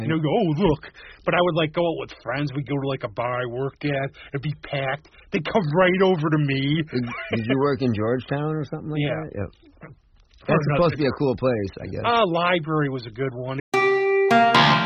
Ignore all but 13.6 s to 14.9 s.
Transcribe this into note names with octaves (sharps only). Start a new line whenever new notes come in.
G4
A#3
D2 F3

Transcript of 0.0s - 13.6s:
You know, go, oh look. But I would like go out with friends. We'd go to like a bar I worked at. It'd be packed. They'd come right over to me. Did, did you work in Georgetown or something like Yeah. that? Yeah. That's supposed to be a cool place, I guess. Uh, library was a good one.